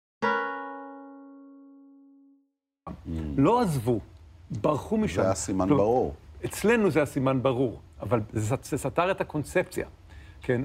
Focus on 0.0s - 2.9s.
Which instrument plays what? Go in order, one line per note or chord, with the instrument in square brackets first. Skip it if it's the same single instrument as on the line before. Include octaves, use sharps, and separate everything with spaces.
[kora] C#4 A#4 B4